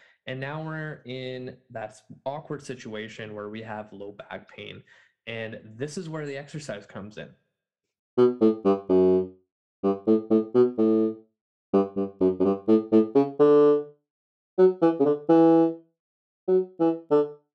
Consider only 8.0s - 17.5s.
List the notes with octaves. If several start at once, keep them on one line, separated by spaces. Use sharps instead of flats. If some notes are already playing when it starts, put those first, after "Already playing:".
B2
A2
G2
F#2
G2
A2
A2
B2
A2
G2
G2
F#2
F#2
G2
A2
A2
C#3
D3
F#3
E3
C#3
D3
E3
F#3
E3
D3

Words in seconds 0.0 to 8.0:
And now we're in that awkward situation where we have low back pain. And this is where the exercise comes in.